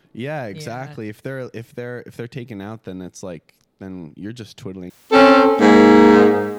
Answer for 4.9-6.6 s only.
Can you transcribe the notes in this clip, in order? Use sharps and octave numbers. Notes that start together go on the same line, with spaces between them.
C4 C#4 A4
G#2 A#3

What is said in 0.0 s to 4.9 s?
yeah, exactly. If they're if they're if they're taken out, then it's like then you're just twiddling